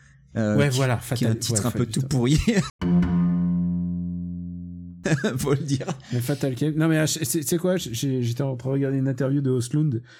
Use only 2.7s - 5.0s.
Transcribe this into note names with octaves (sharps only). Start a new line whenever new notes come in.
F2
F2